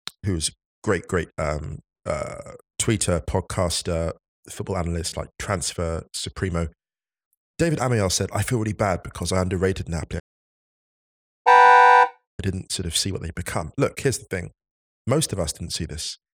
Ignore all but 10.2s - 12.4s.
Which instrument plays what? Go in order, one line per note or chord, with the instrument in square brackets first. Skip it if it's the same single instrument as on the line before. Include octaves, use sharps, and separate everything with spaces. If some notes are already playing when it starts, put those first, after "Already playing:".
[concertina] B4 F#5 G5 A5 A#5